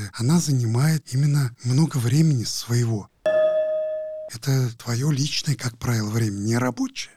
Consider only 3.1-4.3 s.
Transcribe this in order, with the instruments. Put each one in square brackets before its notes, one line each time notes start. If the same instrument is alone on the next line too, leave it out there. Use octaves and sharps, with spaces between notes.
[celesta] D#5